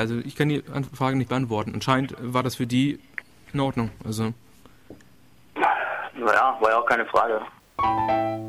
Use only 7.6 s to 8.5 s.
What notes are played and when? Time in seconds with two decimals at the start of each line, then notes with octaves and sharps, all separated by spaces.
7.79 C#6
7.83 A2 G5 B5
7.98 A5
8.08 A2 E5 G5